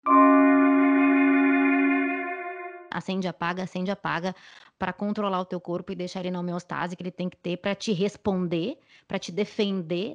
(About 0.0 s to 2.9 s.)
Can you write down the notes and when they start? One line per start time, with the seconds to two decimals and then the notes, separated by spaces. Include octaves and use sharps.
0.06 C#4 F4 F#4 D#5 C6 D6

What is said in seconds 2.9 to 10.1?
Acende, apaga, acende, apaga, para controlar o teu corpo e deixar ele na homeostase que ele tem que ter para te responder, para te defender